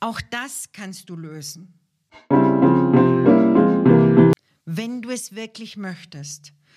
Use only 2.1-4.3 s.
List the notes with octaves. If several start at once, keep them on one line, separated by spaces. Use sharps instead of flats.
C#3 G3 C4 E4
C#3 F3 C4
C3 F3 C4
G3 A#3 C#4 E4
F3 G#3 C4 F4
C3 E3 A#3
C3 E3